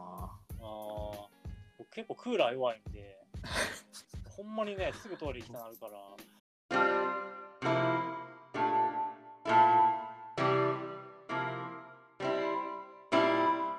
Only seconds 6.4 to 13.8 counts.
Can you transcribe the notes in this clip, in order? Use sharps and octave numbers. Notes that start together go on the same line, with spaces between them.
G3 C4 F4
C3 F3 A#3 E4
A#2 A3 D4 G4
A#2 A3 E4
C3 E3 G3
C3 F3 A#3 E4 A#4
G3 C4 E4
A#2 G3 C4 E4